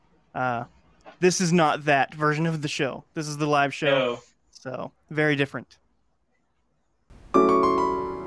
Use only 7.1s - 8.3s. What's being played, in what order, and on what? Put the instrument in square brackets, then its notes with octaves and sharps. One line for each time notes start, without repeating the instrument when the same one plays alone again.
[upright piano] F#3 A3 C#4 E4 [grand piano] D6
[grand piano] C#6
C6
B5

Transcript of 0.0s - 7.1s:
Uh, this is not that version of the show. This is the live show, So, so very different.